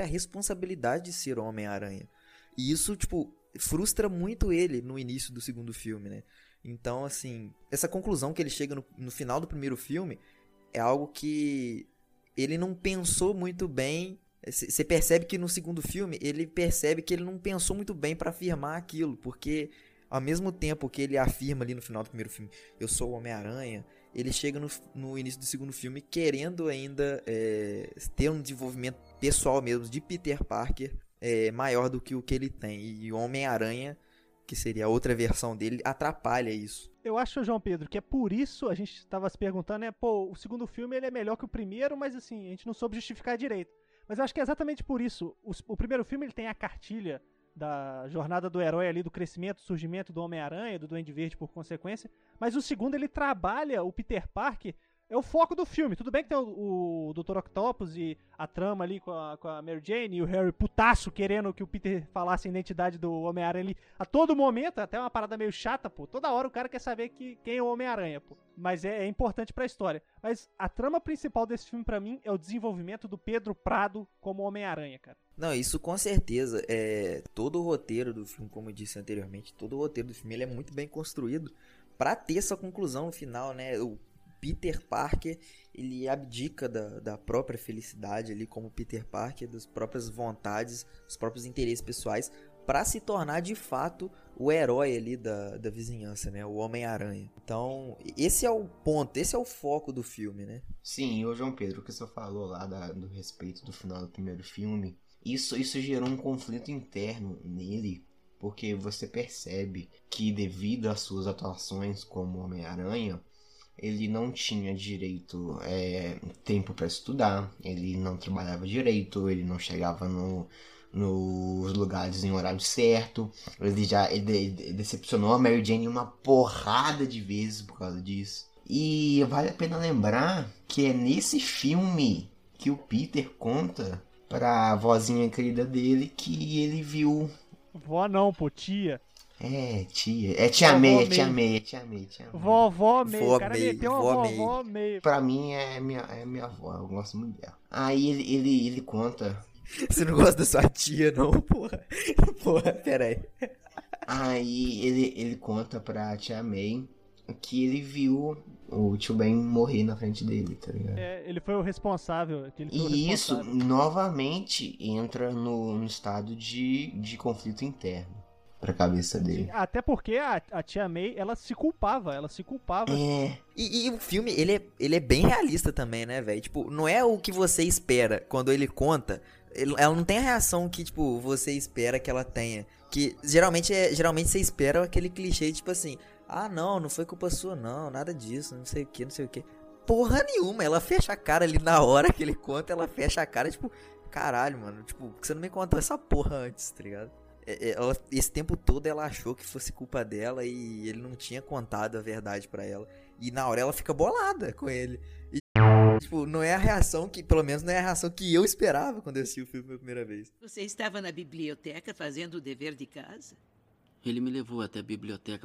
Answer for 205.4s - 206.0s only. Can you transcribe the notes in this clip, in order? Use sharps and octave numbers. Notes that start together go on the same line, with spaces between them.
A2